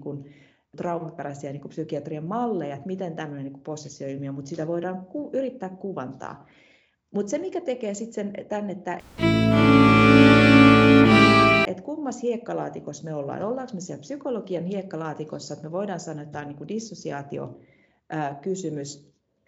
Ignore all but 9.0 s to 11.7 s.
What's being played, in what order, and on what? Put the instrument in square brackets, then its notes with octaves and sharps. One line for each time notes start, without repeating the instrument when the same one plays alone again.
[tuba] A1 [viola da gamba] E4
[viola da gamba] D3 C#4 D4
G#3 E4 G4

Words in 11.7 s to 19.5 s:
että kummassa hiekkalaatikossa me ollaan, ollaanko me siellä psykologian hiekkalaatikossa, että me voidaan sanoa, että tämä on niin dissosiaatio-kysymys,